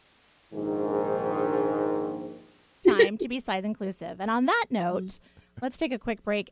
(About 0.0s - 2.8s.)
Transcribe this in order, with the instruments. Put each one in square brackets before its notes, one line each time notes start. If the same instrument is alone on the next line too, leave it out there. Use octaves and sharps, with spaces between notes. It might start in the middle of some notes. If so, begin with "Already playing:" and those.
[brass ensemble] A#1 G#2 D#3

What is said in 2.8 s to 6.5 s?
time to be size inclusive. And on that note, mm-hmm. Let's take a quick break